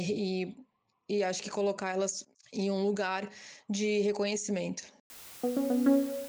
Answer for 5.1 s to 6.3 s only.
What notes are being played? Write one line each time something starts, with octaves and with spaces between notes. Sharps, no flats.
B3
C#4
B3
C#4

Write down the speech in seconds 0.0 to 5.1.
E, e acho que colocá-las em um lugar de reconhecimento.